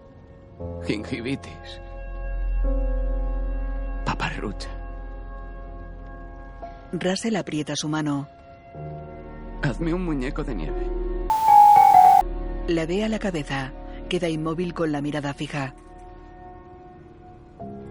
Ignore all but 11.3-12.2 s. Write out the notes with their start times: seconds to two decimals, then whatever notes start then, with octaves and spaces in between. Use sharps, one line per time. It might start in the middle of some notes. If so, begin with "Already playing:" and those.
Already playing: A5
11.48 G#5
11.76 G5
11.94 F#5
12.05 G5